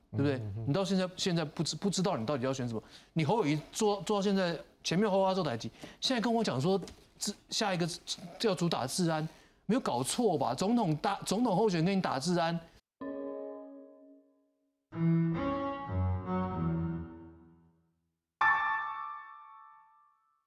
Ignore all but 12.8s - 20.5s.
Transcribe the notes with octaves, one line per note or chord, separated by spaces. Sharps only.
C#4 G#4 C#5 D#5
E3
C#4
F#2
F#3
E2
A5 C#6 D6 E6 A6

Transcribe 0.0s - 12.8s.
对不对？你到现在现在不知不知道你到底要选什么，你侯友谊做做到现在前面侯花做台积，现在跟我讲说治下一个要主打治安，没有搞错吧？总统大总统候选人跟你打治安。